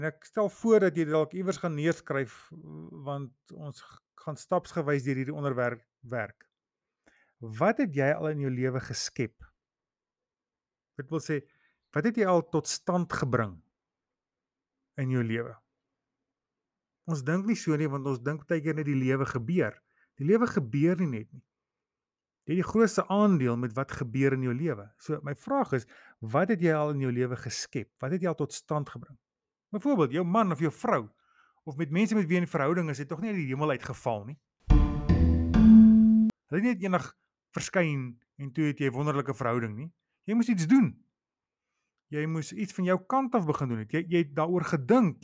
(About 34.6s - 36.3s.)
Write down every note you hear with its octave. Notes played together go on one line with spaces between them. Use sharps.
D3
E2
A3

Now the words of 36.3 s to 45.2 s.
Hulle het nie enig verskyn en toe het jy 'n wonderlike verhouding nie. Jy moes iets doen. Jy moes iets van jou kant af begin doen het. Jy jy het daaroor gedink,